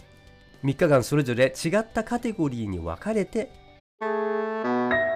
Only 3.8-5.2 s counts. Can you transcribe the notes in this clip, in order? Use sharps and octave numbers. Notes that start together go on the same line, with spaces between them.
A3 G#4
B2 B3
E5 A#6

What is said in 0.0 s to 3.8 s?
3日間それぞれ違ったカテゴリーに分かれて